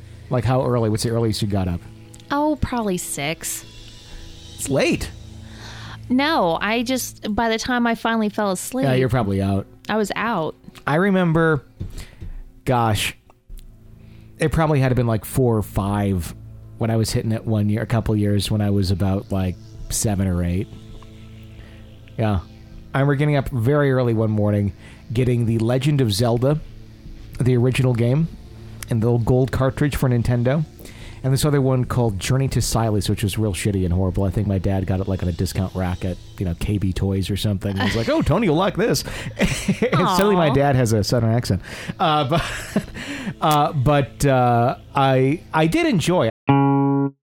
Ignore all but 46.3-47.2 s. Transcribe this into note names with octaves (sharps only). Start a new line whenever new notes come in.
C#3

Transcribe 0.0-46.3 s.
Like how early? What's the earliest you got up? Oh, probably six. It's late. No, I just, by the time I finally fell asleep, Yeah, you're probably out. I was out. I remember, gosh, it probably had been like four or five when I was hitting it one year, a couple years when I was about like seven or eight. Yeah. I remember getting up very early one morning, getting The Legend of Zelda, the original game, and the gold cartridge for Nintendo, and this other one called Journey to Silius, which was real shitty and horrible. I think my dad got it like on a discount rack at you know KB Toys or something. And he's like, "Oh, Tony, you'll like this." and suddenly, my dad has a southern accent, uh, but uh, but uh, I I did enjoy it.